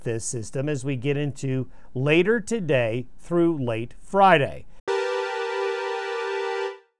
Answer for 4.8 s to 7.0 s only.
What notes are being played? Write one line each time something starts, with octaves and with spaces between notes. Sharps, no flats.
G4 A#4 B4 A5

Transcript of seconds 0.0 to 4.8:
this system as we get into later today through late Friday.